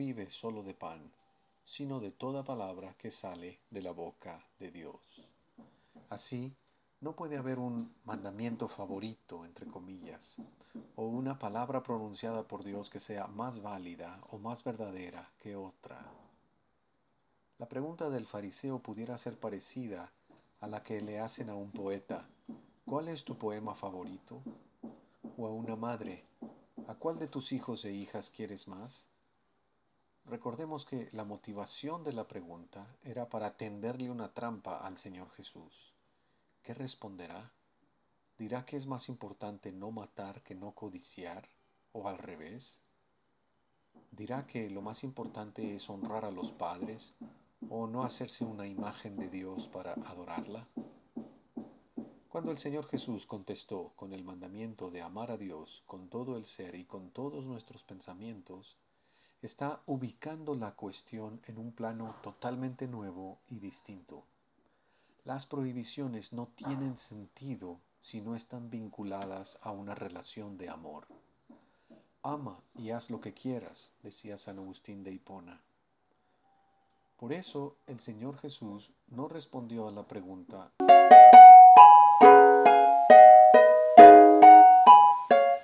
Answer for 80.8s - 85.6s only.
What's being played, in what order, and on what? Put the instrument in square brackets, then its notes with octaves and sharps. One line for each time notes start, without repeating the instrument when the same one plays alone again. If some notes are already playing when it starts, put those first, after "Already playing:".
Already playing: [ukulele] C#4 F#4
C#5 F5
D#5 F#5
F#5 A#5
G#5 B5
C#4 G#4 B4 F#5 A#5
F5 G#5
D#5 F#5
B4 D#5
D#4 G#4 B4 C#5 F5
F#5 A#5
G#5 B5
C#5 F5